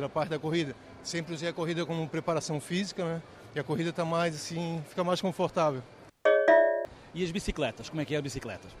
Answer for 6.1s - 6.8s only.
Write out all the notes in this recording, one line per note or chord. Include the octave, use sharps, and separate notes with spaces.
G#4 C#5 D#5
F4 D5 E5